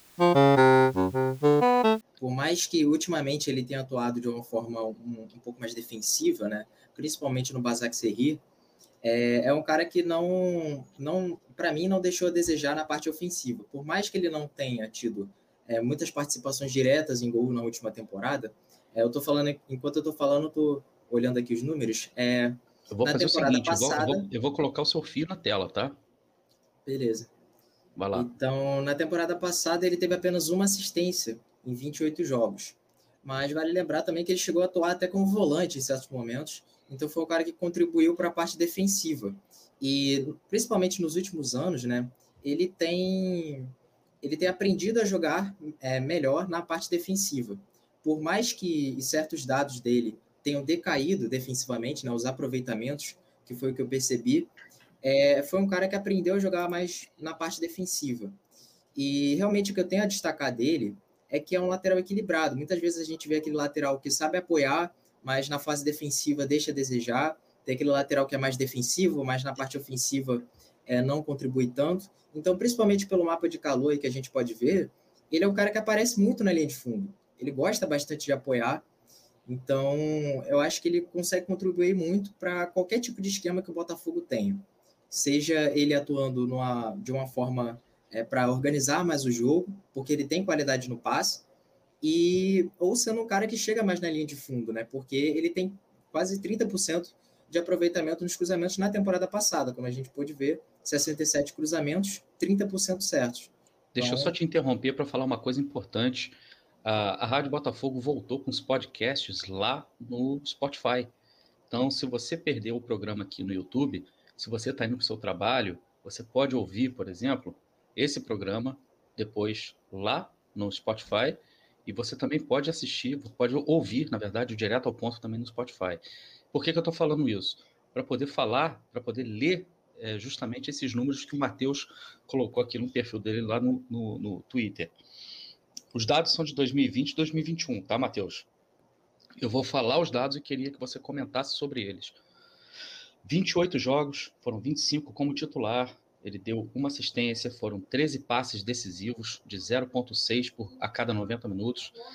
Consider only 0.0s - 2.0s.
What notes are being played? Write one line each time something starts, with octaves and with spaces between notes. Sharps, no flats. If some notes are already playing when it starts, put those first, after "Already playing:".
F3
C#3
C3
F#2
C3
D3
B3
A3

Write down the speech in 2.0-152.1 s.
Por mais que ultimamente ele tenha atuado de uma forma um, um pouco mais defensiva, né? Principalmente no Basak Serri, é, é, um cara que não, não para mim, não deixou a desejar na parte ofensiva. Por mais que ele não tenha tido é, muitas participações diretas em gol na última temporada, é, eu tô falando, enquanto eu tô falando, eu tô olhando aqui os números. É, eu vou fazer o seguinte, passada, eu, vou, eu, vou, eu, vou, colocar o seu fio na tela, tá? Beleza. Vai lá. Então, na temporada passada, ele teve apenas uma assistência em 28 jogos. Mas vale lembrar também que ele chegou a atuar até como volante em certos momentos. Então, foi o cara que contribuiu para a parte defensiva. E, principalmente nos últimos anos, né? Ele tem, ele tem aprendido a jogar é, melhor na parte defensiva por mais que certos dados dele tenham decaído defensivamente, né, os aproveitamentos, que foi o que eu percebi, é, foi um cara que aprendeu a jogar mais na parte defensiva. E realmente o que eu tenho a destacar dele é que é um lateral equilibrado. Muitas vezes a gente vê aquele lateral que sabe apoiar, mas na fase defensiva deixa a desejar. Tem aquele lateral que é mais defensivo, mas na parte ofensiva é, não contribui tanto. Então, principalmente pelo mapa de calor que a gente pode ver, ele é um cara que aparece muito na linha de fundo ele gosta bastante de apoiar. Então, eu acho que ele consegue contribuir muito para qualquer tipo de esquema que o Botafogo tenha. Seja ele atuando numa, de uma forma é, para organizar mais o jogo, porque ele tem qualidade no passe, e ou sendo um cara que chega mais na linha de fundo, né? Porque ele tem quase 30% de aproveitamento nos cruzamentos na temporada passada, como a gente pôde ver, 67 cruzamentos, 30% certos. Deixa então, eu só te interromper para falar uma coisa importante a, a Rádio Botafogo voltou com os podcasts lá no Spotify. Então, se você perdeu o programa aqui no YouTube, se você está indo para o seu trabalho, você pode ouvir, por exemplo, esse programa depois lá no Spotify e você também pode assistir, pode ouvir, na verdade, o direto ao ponto também no Spotify. Por que, que eu estou falando isso? Para poder falar, para poder ler é, justamente esses números que o Matheus colocou aqui no perfil dele lá no, no, no Twitter. Os dados são de 2020 e 2021, tá, Matheus? Eu vou falar os dados e queria que você comentasse sobre eles. 28 jogos, foram 25 como titular. Ele deu uma assistência, foram 13 passes decisivos, de 0,6 por a cada 90 minutos,